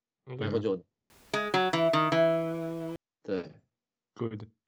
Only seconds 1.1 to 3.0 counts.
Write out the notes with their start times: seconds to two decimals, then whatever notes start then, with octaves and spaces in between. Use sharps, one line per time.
1.33 G#3
1.54 F#3
1.73 E3
1.93 D#3
2.12 E3